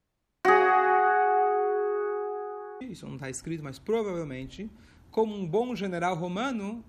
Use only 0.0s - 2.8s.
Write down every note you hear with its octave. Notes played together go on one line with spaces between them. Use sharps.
F#4 G#4